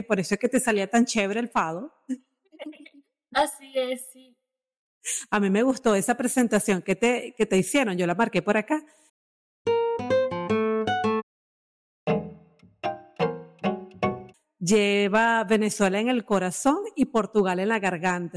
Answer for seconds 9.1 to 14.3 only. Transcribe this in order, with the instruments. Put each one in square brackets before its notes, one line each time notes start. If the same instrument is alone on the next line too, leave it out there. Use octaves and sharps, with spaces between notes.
[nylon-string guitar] A#4
B3
C5
F3
A3
F#5
A3
[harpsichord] E2 G2 D3 E3 G#3
D#4 F4 G5
E3 B3 C#4 A#4 C5
G3 G#3 C#4 F#4
C2 B2 F#4 F#5 C#6